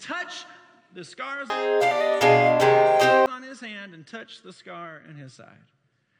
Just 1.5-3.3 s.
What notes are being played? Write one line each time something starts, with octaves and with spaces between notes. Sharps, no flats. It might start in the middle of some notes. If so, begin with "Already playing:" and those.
Already playing: C4 D#4 G#4
B3 D4 G4 F5
D5
D#5
B2 G#3 D4 F5
C3 D#3 G#3 G5
C4 G4 C5 D#5